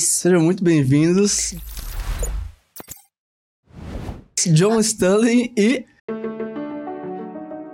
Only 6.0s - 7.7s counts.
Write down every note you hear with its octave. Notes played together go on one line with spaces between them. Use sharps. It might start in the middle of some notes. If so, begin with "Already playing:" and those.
A3
A3
A3
D4
D4
F#4
F#3
A3
D#4
D#4